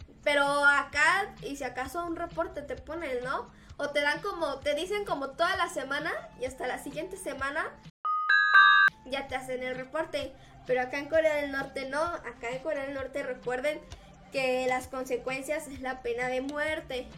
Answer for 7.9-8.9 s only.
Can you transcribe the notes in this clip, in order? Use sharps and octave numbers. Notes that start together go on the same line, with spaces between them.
D#6
G6 G#6
D6 G6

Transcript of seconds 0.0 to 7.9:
Pero acá, y si acaso un reporte te ponen, ¿no? O te dan como, te dicen como toda la semana y hasta la siguiente semana